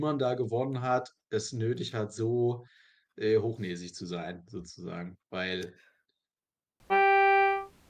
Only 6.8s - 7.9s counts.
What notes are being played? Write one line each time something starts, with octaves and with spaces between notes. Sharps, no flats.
G4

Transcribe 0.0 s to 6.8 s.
man da gewonnen hat, es nötig hat, so äh, hochnäsig zu sein, sozusagen. Weil